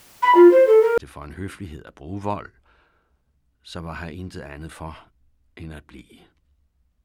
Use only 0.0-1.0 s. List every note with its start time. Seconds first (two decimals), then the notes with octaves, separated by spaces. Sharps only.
0.22 B5
0.35 F4
0.51 C5
0.67 A4
0.82 A#4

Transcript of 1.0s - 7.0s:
det for en høflighed at bruge vold, så var her intet andet for end at blive.